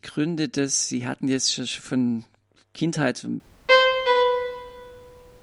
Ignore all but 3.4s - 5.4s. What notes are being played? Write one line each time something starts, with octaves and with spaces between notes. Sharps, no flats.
C5
B4